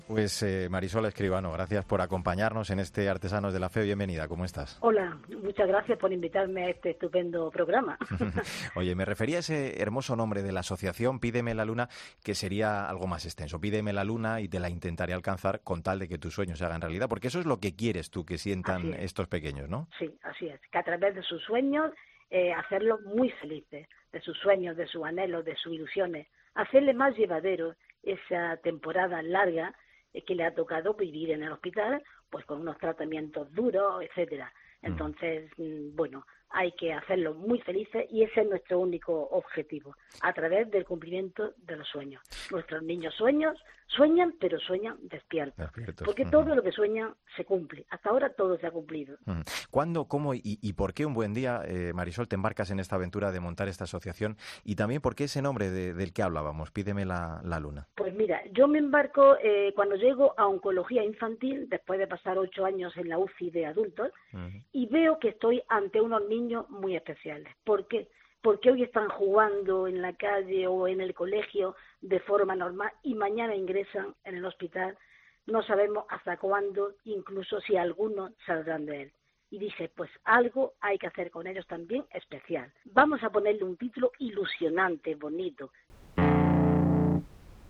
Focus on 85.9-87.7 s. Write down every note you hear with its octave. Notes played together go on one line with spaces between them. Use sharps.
F2 D3